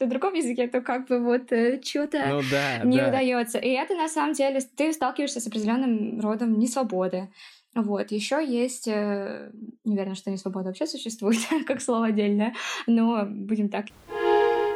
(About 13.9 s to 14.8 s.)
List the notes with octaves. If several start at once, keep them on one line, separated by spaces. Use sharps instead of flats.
F4 G#4 A#4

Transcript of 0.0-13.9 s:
на другом языке, то как бы вот э, что-то ну, не да. удается. И это на самом деле, ты сталкиваешься с определенным родом несвободы. Вот, еще есть, э, не уверена, что не свобода вообще существует, как слово отдельное, но будем так